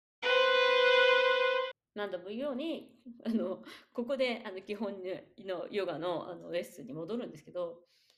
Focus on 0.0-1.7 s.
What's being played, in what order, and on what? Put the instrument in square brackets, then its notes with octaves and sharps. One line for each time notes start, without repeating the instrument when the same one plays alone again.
[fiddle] B4 C5